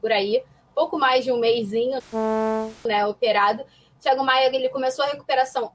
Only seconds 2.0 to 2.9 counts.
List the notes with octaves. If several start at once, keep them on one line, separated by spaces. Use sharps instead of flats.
A3